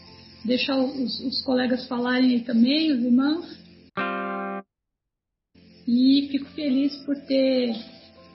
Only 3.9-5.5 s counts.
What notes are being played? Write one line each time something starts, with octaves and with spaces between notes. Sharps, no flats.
G3 C4 F4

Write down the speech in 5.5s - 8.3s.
e fico feliz por ter